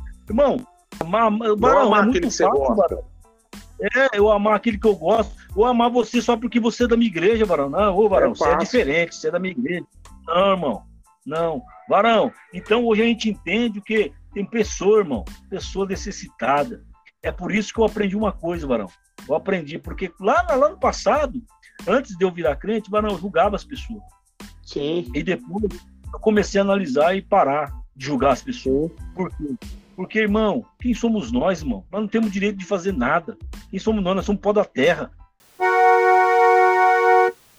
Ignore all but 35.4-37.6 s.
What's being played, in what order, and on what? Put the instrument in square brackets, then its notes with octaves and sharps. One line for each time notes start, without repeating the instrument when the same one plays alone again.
[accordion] F#4 A#4 F#5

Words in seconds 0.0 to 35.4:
Irmão, amar, não barão, amar é aquele que você fácil, gosta. É, eu amar aquele que eu gosto. Ou amar você só porque você é da minha igreja, Varão. Não, ô, Varão, é você é diferente, você é da minha igreja. Não, irmão. Não. Varão, então hoje a gente entende o que tem pessoa, irmão, pessoa necessitada. É por isso que eu aprendi uma coisa, Varão. Eu aprendi, porque lá, lá no passado, antes de eu virar crente, Varão, eu julgava as pessoas. Sim. E depois eu comecei a analisar e parar de julgar as pessoas. Por quê? Porque, irmão, quem somos nós, irmão? Nós não temos direito de fazer nada. Quem somos nós? Nós somos pó da terra.